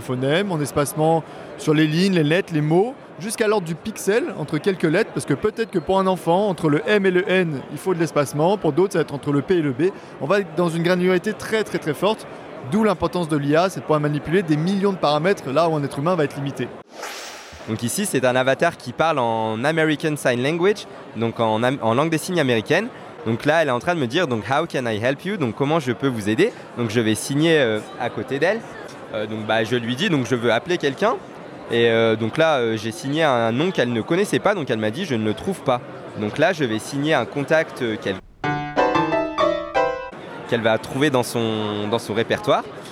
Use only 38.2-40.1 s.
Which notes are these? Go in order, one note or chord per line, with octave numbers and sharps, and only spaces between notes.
D3
C#4 D#4 F#4 B4 C5 A5
D#3 E3 A5 C6 D6
D#4 E5 A5
E4 D5 D#5 C#6 D6
B4 C5 E5 G5